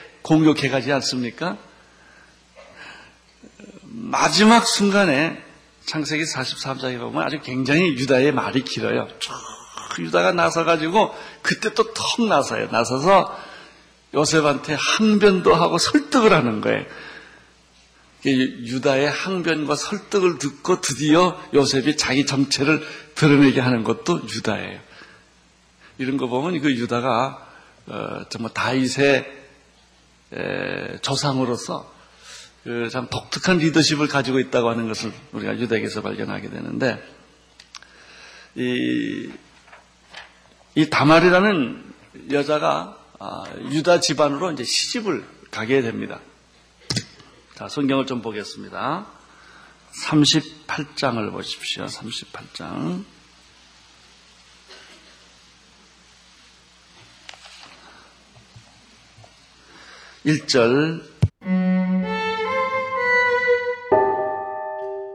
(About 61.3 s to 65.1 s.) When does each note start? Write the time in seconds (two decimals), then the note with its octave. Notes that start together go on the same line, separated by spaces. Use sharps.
61.43 F#3
62.05 A4
62.48 C5
62.98 B4
63.92 G4 D#5 A5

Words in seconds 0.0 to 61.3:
공격해 가지 않습니까? 마지막 순간에 창세기 43장에 보면 아주 굉장히 유다의 말이 길어요. 쭉 유다가 나서가지고 그때 또 턱 나서요. 나서서 요셉한테 항변도 하고 설득을 하는 거예요. 유다의 항변과 설득을 듣고 드디어 요셉이 자기 정체를 드러내게 하는 것도 유다예요. 이런 거 보면 그 유다가 어, 정말 다윗의 조상으로서 그 참 독특한 리더십을 가지고 있다고 하는 것을 우리가 유다에게서 발견하게 되는데 이, 이 다말이라는 여자가 아, 유다 집안으로 이제 시집을 가게 됩니다. 자, 성경을 좀 보겠습니다. 38장을 보십시오. 38장. 1절